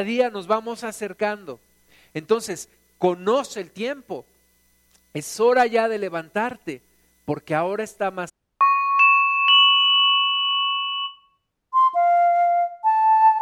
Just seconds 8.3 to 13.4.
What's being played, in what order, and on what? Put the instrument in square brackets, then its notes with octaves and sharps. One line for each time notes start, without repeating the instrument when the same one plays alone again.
[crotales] C#6
E7
F#7
[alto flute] C6
F5
A5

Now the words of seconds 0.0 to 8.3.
día nos vamos acercando. Entonces, conoce el tiempo. Es hora ya de levantarte porque ahora está más